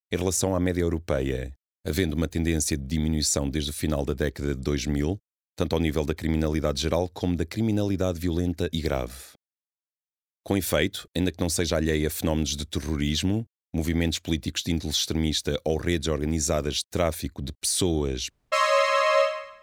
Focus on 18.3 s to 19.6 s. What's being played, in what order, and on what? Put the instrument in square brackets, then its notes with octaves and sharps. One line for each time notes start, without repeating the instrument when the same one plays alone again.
[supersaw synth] C#5 D#5 C6 E6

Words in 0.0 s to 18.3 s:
em relação à média europeia, havendo uma tendência de diminuição desde o final da década de 2000 tanto ao nível da criminalidade geral como da criminalidade violenta e grave. Com efeito, ainda que não seja alheia a fenómenos de terrorismo, movimentos políticos de índole extremista ou redes organizadas de tráfico de pessoas,